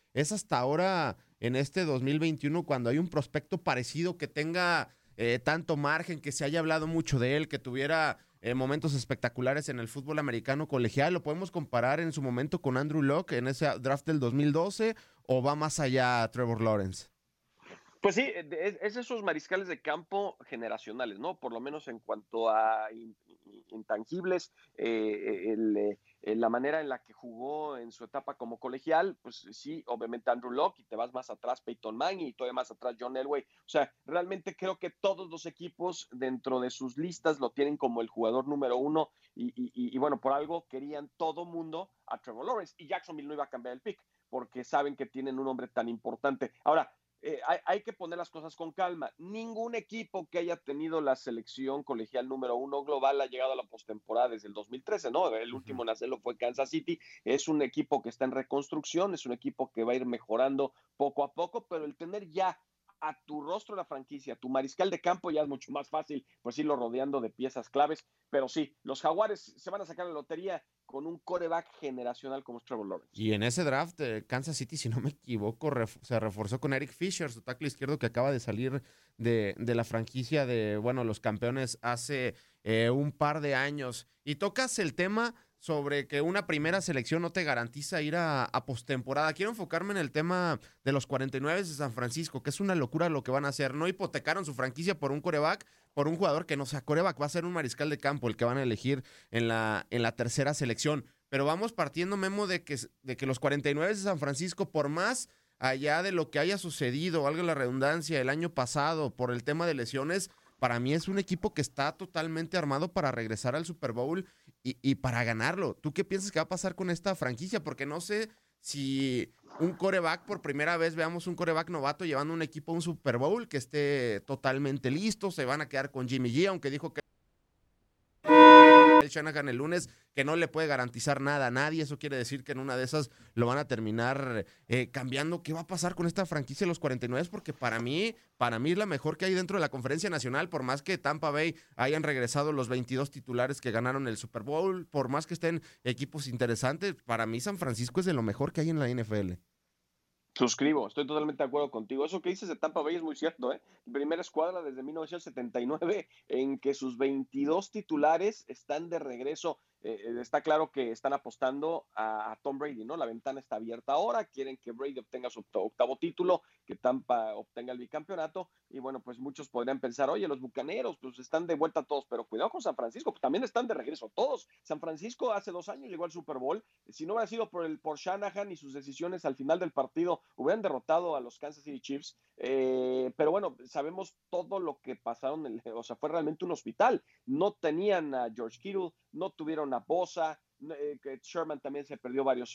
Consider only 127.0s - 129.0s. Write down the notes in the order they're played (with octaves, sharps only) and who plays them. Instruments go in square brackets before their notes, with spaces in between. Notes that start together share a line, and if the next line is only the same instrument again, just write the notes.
[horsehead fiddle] D#4 B4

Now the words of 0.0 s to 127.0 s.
Es hasta ahora, en este 2021, cuando hay un prospecto parecido que tenga eh, tanto margen, que se haya hablado mucho de él, que tuviera eh, momentos espectaculares en el fútbol americano colegial. ¿Lo podemos comparar en su momento con Andrew Locke en ese draft del 2012 o va más allá Trevor Lawrence? Pues sí, es, esos mariscales de campo generacionales, ¿no? Por lo menos en cuanto a intangibles, eh, eh, la manera en la que jugó en su etapa como colegial, pues sí, obviamente Andrew Locke, y te vas más atrás Peyton Manning y todavía más atrás John Elway. O sea, realmente creo que todos los equipos dentro de sus listas lo tienen como el jugador número uno y, y bueno, por algo querían todo mundo a Trevor Lawrence y Jacksonville no iba a cambiar el pick porque saben que tienen un hombre tan importante. Ahora, eh, hay, que poner las cosas con calma. Ningún equipo que haya tenido la selección colegial número uno global ha llegado a la postemporada desde el 2013, ¿no? El último en hacerlo fue Kansas City. Es un equipo que está en reconstrucción, es un equipo que va a ir mejorando poco a poco, pero el tener ya a tu rostro la franquicia, tu mariscal de campo ya es mucho más fácil, pues irlo rodeando de piezas claves. Pero sí, los Jaguares se van a sacar la lotería con un coreback generacional como Trevor Lawrence. Y en ese draft, Kansas City, si no me equivoco, se reforzó con Eric Fisher, su tackle izquierdo que acaba de salir de, la franquicia de, bueno, los campeones hace eh, un par de años. Y tocas el tema sobre que una primera selección no te garantiza ir a, a postemporada. Quiero enfocarme en el tema de los 49 de San Francisco, que es una locura lo que van a hacer. No hipotecaron su franquicia por un coreback, por un jugador que no sea coreback, va a ser un mariscal de campo el que van a elegir en la, en la tercera selección. Pero vamos partiendo, Memo, de que, de que los 49 de San Francisco, por más allá de lo que haya sucedido, algo la redundancia, el año pasado por el tema de lesiones, para mí es un equipo que está totalmente armado para regresar al Super Bowl y, y, para ganarlo. ¿Tú qué piensas que va a pasar con esta franquicia? Porque no sé si un coreback por primera vez veamos un coreback novato llevando un equipo a un Super Bowl que esté totalmente listo, se van a quedar con Jimmy G, aunque dijo que